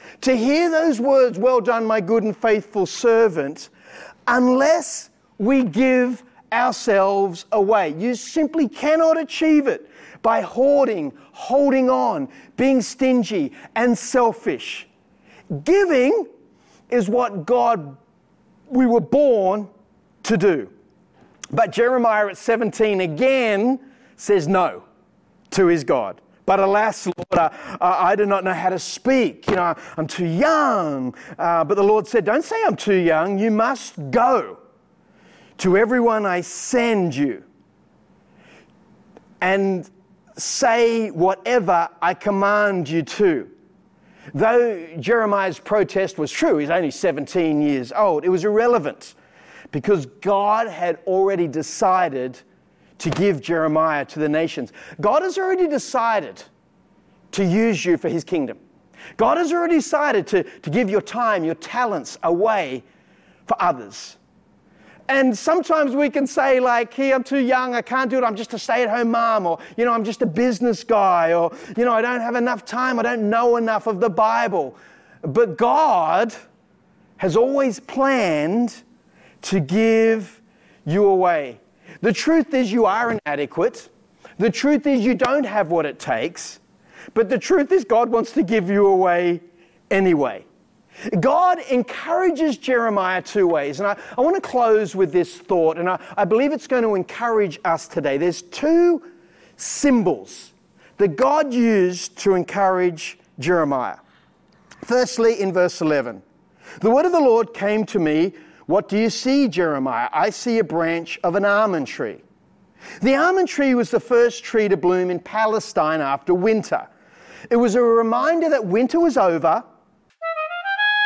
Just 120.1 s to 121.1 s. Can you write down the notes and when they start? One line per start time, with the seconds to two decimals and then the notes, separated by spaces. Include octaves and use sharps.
120.21 E5
120.35 D#5
120.49 F5
120.63 G5
120.77 G#5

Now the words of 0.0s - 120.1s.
to hear those words, Well done, my good and faithful servant, unless we give ourselves away. You simply cannot achieve it by hoarding, holding on, being stingy, and selfish. Giving is what God, we were born to do. But Jeremiah at 17 again says no to his God. But alas, Lord, I do not know how to speak. You know, I'm too young. Uh, but the Lord said, Don't say I'm too young. You must go to everyone I send you and say whatever I command you to. Though Jeremiah's protest was true, he's only 17 years old, it was irrelevant because God had already decided to give Jeremiah to the nations. God has already decided to use you for his kingdom. God has already decided to, to give your time, your talents away for others. And sometimes we can say, like, hey, I'm too young, I can't do it, I'm just a stay at home mom, or, you know, I'm just a business guy, or, you know, I don't have enough time, I don't know enough of the Bible. But God has always planned to give you away. The truth is, you are inadequate. The truth is, you don't have what it takes. But the truth is, God wants to give you away anyway. God encourages Jeremiah two ways. And I, I want to close with this thought, and I, I believe it's going to encourage us today. There's two symbols that God used to encourage Jeremiah. Firstly, in verse 11, the word of the Lord came to me. What do you see, Jeremiah? I see a branch of an almond tree. The almond tree was the first tree to bloom in Palestine after winter. It was a reminder that winter was over